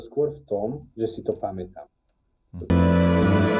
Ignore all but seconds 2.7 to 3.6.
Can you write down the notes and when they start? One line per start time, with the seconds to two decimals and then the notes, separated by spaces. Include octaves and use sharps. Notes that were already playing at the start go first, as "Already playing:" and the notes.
Already playing: F2 F3 A3 E4 B4 D5
3.22 G2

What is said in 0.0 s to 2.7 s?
skôr v tom, že si to pamätám. Uh-huh. To mhm.